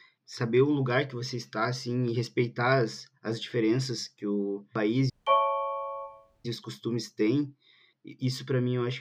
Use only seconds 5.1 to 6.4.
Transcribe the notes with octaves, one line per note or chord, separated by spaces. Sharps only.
C#5 E5 A5 C#6 D7 G7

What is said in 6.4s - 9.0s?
e os costumes têm. Isso para mim eu acho